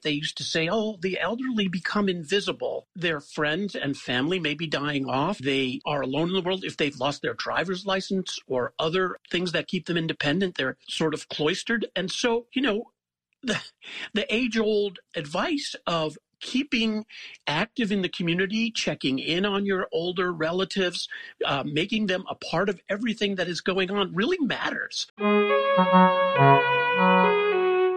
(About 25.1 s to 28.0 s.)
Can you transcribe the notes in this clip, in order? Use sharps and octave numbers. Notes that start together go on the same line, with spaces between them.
G#3 G#4
C#5
F#3
F#3
C#3 B4
F#3
G#4
F#4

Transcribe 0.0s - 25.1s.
They used to say, oh, the elderly become invisible. Their friends and family may be dying off. They are alone in the world. If they've lost their driver's license or other things that keep them independent, they're sort of cloistered. And so, you know, the, the age old advice of keeping active in the community, checking in on your older relatives, uh, making them a part of everything that is going on really matters.